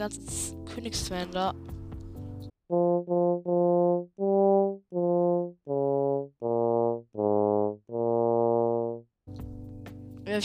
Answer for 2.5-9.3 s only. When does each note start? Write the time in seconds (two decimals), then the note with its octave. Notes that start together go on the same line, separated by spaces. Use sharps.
2.71 F3
3.09 F3
3.46 F3
4.20 G3
4.94 F3
5.69 C#3
6.43 A#2
7.17 G#2
7.92 A#2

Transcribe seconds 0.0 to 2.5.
ganzen Königsfan da,